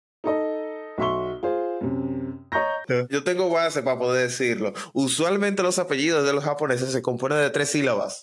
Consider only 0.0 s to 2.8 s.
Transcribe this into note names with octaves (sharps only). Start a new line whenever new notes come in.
D#4 A4 D#5
B1 F#4 E5 C6 C#6 G7
F4 G#4 C5
F#2 C3
C#5 D#5 A#5 C#6 G6 A#6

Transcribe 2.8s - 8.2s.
tengo, yo tengo base para poder decirlo. Usualmente los apellidos de los japoneses se componen de tres sílabas.